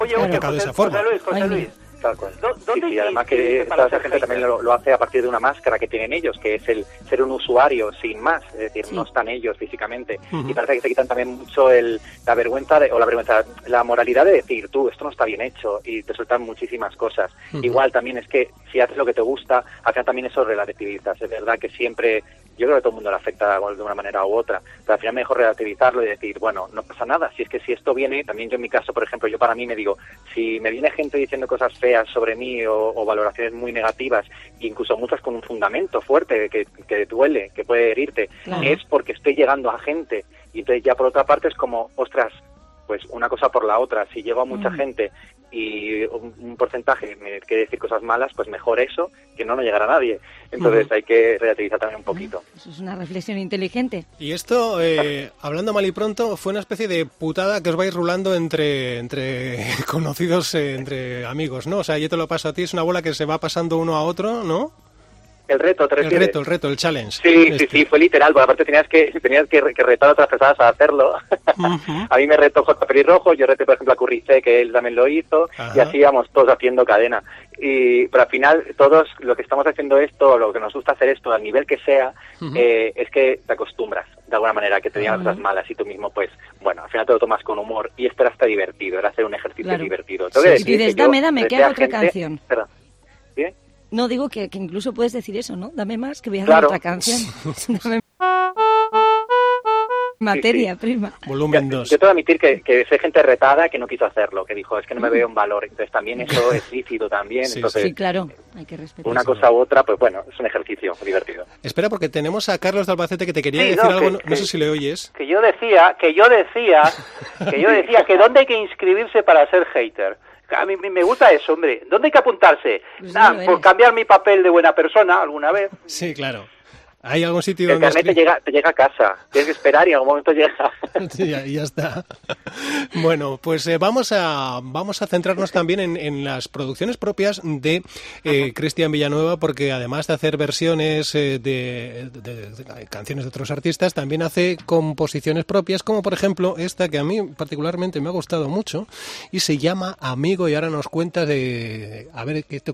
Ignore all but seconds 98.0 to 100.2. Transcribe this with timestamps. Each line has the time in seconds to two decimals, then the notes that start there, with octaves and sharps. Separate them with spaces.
98.21 F#4
98.58 A4
98.94 A4
99.30 B4
99.66 A4
99.90 B4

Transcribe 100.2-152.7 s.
materia, prima. Volumen 2. Yo tengo que admitir que, que sé gente retada que no quiso hacerlo, que dijo, es que no me veo en valor. Entonces también eso es lícito también. Sí, Entonces, Sí, claro, hay que respetar. una cosa u otra, pues bueno, es un ejercicio divertido. Espera, porque tenemos a Carlos de Albacete que te quería Sí, decir no, algo, que- no, sé si le oyes. Que yo decía, que yo decía, que yo decía que dónde hay que inscribirse para ser hater. A mí me gusta eso, hombre. ¿Dónde hay que apuntarse? Pues lo por eres. cambiar mi papel de buena persona alguna vez. Sí, claro. ¿Hay algún sitio El donde... carnet te llega, te llega a casa, tienes que esperar y en algún momento llega. Sí, ya, ya está. Bueno, pues eh, vamos a vamos a centrarnos también en, en las producciones propias de eh, Cristian Villanueva, porque además de hacer versiones eh, de, de- de canciones de otros artistas, también hace composiciones propias, como por ejemplo esta que a mí particularmente me ha gustado mucho y se llama Amigo y ahora nos cuenta de a ver esto